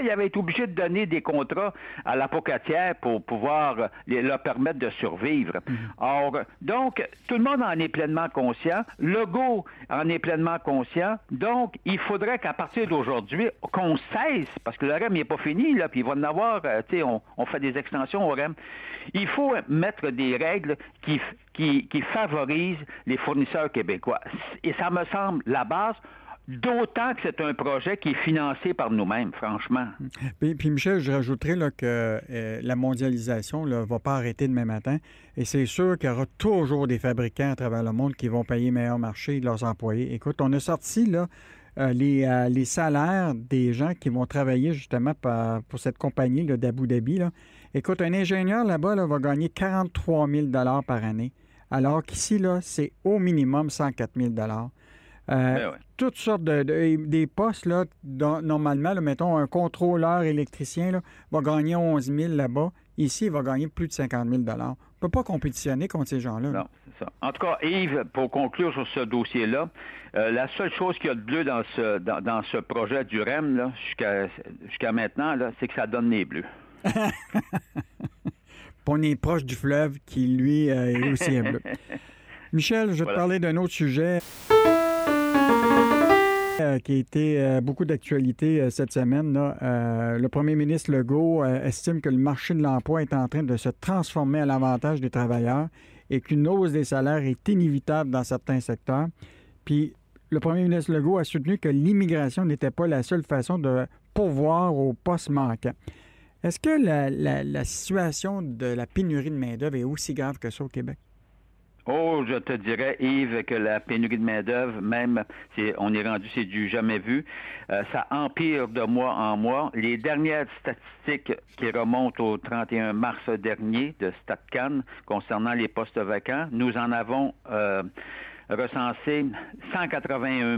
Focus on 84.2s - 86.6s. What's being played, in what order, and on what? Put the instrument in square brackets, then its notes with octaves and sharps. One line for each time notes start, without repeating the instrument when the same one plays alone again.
[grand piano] A4
E4
D4
C#4
A#3
A#3
C#4
A#3
D4
E4
G4